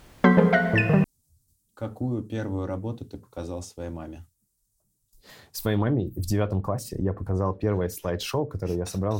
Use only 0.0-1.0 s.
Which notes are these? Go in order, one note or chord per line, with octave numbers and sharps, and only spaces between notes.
F#3 B3 A4 C6 G6 B6
F3 G#3 G#4 A#4
E5 F5 F#6 A#6
A2 A6 D#7
D#3 G3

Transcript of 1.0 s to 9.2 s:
Какую первую работу ты показал своей маме? Своей маме в девятом классе я показал первое слайд-шоу, которое я собрал